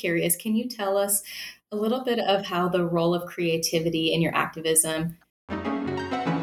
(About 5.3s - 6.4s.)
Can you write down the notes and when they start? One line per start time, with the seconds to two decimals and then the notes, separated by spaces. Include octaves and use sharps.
5.49 F2 G3 A3 D#4
5.65 A3 A#3 C#4 G#4
5.85 F#2 C#3 F#4
5.97 A#5 G6
6.11 C4 B4 E5 F#5
6.25 D3 E3 F3 A3 C#4 B4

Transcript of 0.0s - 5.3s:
curious, can you tell us a little bit of how the role of creativity in your activism